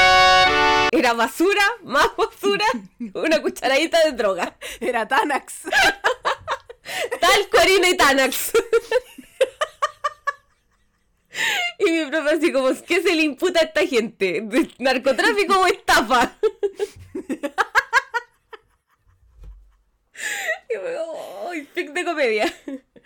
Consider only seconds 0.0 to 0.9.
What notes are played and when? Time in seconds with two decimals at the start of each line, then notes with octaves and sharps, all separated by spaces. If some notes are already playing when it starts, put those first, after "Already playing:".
Already playing: F#4 C#5 F#5
0.45 D4 F#4 A4